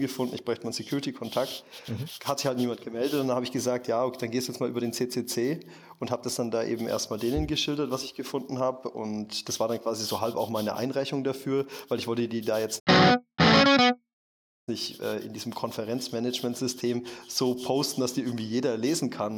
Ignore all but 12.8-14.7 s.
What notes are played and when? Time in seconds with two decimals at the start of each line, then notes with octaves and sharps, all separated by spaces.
12.89 E2 D3 F#3 B3
13.40 E2 D3 A3 B3
13.53 C#4
13.66 C#4
13.79 B3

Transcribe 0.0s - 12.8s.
gefunden, ich bräuchte mal einen Security-Kontakt. Mhm. Hat sich halt niemand gemeldet und dann habe ich gesagt, ja, okay, dann gehst du jetzt mal über den CCC und habe das dann da eben erstmal denen geschildert, was ich gefunden habe und das war dann quasi so halb auch meine Einreichung dafür, weil ich wollte die da jetzt